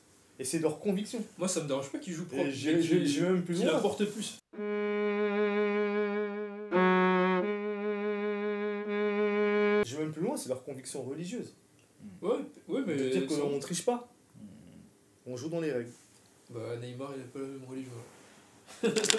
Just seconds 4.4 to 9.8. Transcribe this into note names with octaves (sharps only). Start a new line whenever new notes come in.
G#3
F#3
G#3
G#3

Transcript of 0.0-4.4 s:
Et c'est leur conviction. Moi, ça me dérange pas qu'il joue propre. Vais même plus loin. apporte plus.